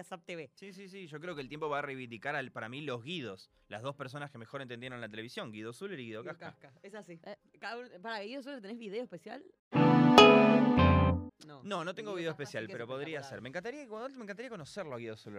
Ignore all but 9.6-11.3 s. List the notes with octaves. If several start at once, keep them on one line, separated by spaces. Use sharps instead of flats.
C#3 E3 A3 B3 D4
D3 C4 G#4 B4 E5
F2 C#3 G3 C5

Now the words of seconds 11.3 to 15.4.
No. No, no tengo video especial, pero podría ser. Me encantaría, cuando- me encantaría conocerlo a Guido Zuller.